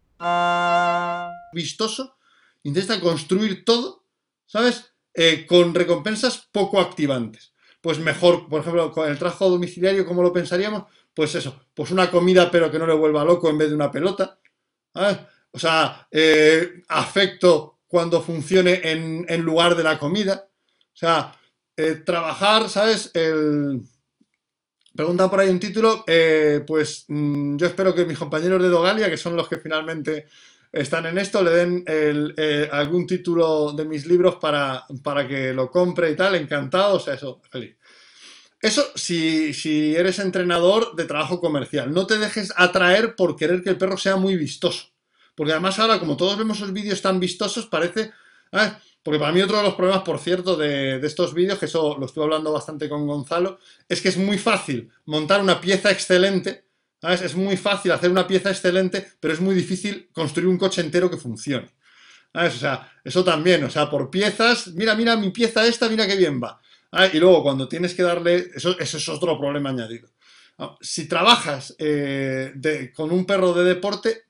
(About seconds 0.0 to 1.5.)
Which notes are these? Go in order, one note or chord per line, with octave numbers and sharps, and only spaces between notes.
F3 F5